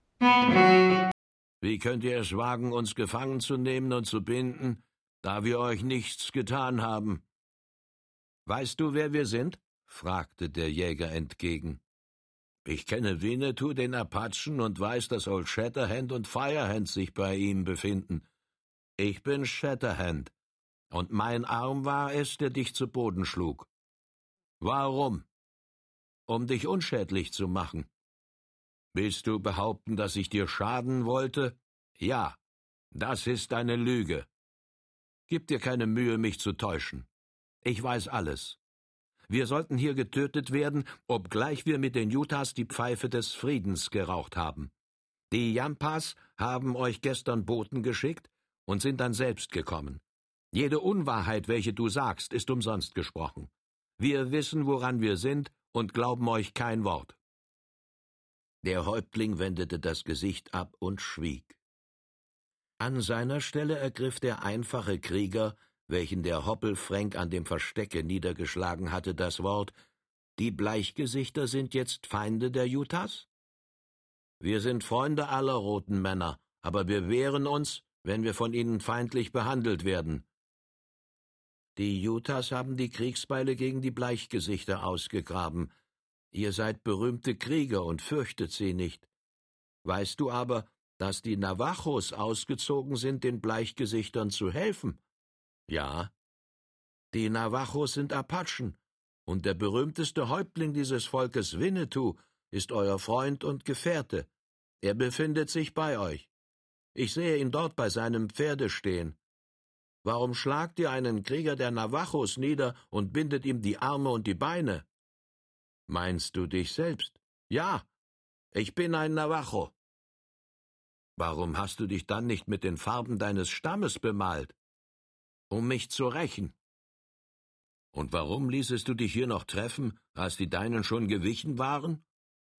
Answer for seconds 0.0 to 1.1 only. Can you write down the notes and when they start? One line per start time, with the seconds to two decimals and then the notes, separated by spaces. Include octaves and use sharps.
0.22 B3
0.51 F#3 F#4